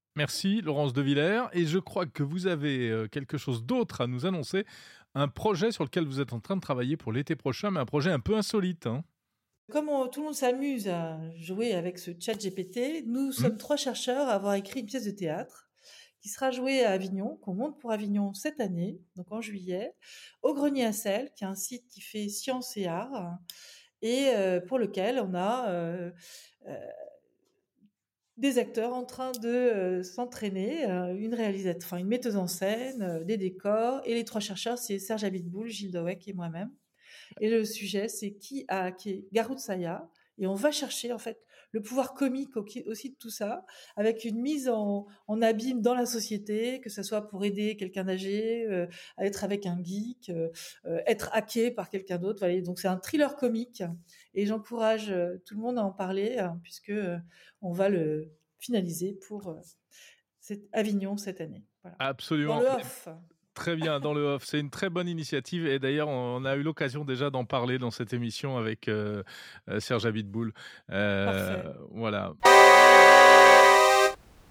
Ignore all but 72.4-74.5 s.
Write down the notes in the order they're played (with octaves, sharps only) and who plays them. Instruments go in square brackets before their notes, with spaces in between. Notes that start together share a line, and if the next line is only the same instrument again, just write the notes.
[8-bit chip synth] G4 C5 D#5 [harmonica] C#5 F#5 B5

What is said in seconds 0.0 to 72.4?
Merci Laurence De Villers. Et je crois que vous avez euh, quelque chose d'autre à nous annoncer, un projet sur lequel vous êtes en train de travailler pour l'été prochain, mais un projet un peu insolite. Hein. Comme tout le monde s'amuse à jouer avec ce chat GPT, nous sommes mmh. trois chercheurs à avoir écrit une pièce de théâtre qui sera joué à Avignon, qu'on monte pour Avignon cette année, donc en juillet, au Grenier à Sel, qui est un site qui fait sciences et arts, et euh, pour lequel on a euh, euh, des acteurs en train de s'entraîner, une réalisatrice, enfin une metteuse en scène, des décors, et les trois chercheurs, c'est Serge Abitboul, Gilles Dowek et moi-même. Et le sujet, c'est qui a hacké Garou Saya, et on va chercher en fait le pouvoir comique aussi de tout ça, avec une mise en, en abîme dans la société, que ce soit pour aider quelqu'un âgé, euh, à être avec un geek, euh, euh, être hacké par quelqu'un d'autre. Voilà. Donc c'est un thriller comique et j'encourage tout le monde à en parler hein, puisque on va le finaliser pour cette Avignon cette année. Voilà. Absolument. Dans le off. Très bien, dans le off. C'est une très bonne initiative. Et d'ailleurs, on a eu l'occasion déjà d'en parler dans cette émission avec euh, euh Serge Abitboul. Euh, voilà.